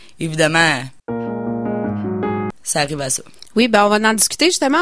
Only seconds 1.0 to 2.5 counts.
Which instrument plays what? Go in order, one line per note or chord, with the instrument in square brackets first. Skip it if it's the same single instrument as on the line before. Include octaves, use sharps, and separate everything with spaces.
[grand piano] A#2 A#4
G#3
A#2
G#3
G#2
F#3
G#2 G#4